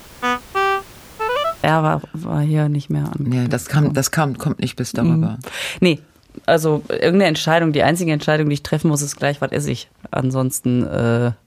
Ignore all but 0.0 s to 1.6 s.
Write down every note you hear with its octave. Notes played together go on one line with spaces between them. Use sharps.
B3
G4
A4
B4
D5
E5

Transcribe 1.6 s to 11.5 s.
R war, war hier nicht mehr an. Nee, das kam, das kam, kommt nicht bis darüber. Nee, also irgendeine Entscheidung, die einzige Entscheidung, die ich treffen muss, ist gleich, was esse ich. Ansonsten, äh,